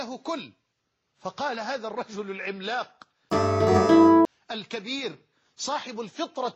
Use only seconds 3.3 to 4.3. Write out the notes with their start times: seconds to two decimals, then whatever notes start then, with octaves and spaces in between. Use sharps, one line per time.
3.32 G2 A3
3.60 A3
3.67 F#2
3.75 G2
3.89 E4